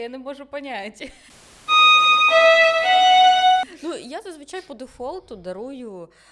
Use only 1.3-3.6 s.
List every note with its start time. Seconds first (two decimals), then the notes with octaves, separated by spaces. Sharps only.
1.69 D#6
2.31 E5
2.83 F#5